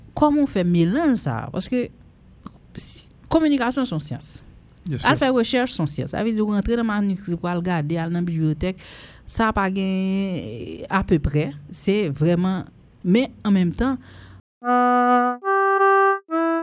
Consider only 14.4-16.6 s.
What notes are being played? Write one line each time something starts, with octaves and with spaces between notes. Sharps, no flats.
B3
G4
G4
E4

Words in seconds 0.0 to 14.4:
comment on fait mélange ça? Parce que communication sont science. Al fè recherche son science. Ça veut dire rentrer dans manuscrit pour regarder al dans bibliothèque, ça pas gain à peu près, c'est vraiment mais en même temps